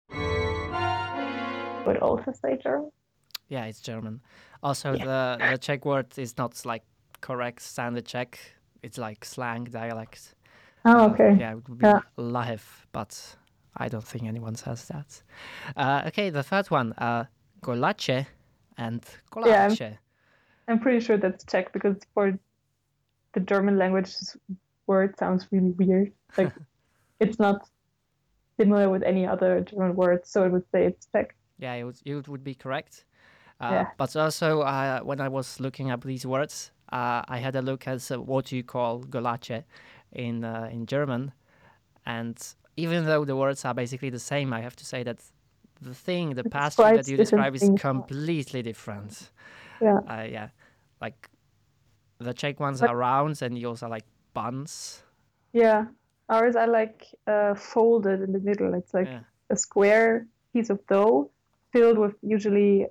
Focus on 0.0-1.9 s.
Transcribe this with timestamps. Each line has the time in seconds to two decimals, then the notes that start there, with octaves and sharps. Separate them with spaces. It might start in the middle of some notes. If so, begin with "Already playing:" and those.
0.12 G1 E2 D3 C#6 B6
0.72 G2 F4 F#5 A#5 F6
1.14 A#3 C4 C#4 F4 B4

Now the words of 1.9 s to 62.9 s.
would also say German. Yeah, it's German. Also, the the Czech word is not like correct standard Czech. It's like slang dialect. Oh, okay. Yeah, it would be Yeah. lahev, but I don't think anyone says that. Uh, okay, the third one, uh, golache and Yeah. kolache. I'm pretty sure that's Czech because for the German language, this word sounds really weird. Like it's not similar with any other German word, so I would say it's Czech. Yeah, it would, it would be correct. Uh, Yeah. But also, uh, when I was looking up these words, uh, I had a look at uh, what you call golache in uh, in German, and even though the words are basically the same, I have to say that the thing, the pastry that you describe is completely different. Yeah. Uh, yeah, like the Czech ones But- are rounds and yours are like buns. Yeah. Ours are like uh, folded in the middle. It's like Yeah. a square piece of dough filled with usually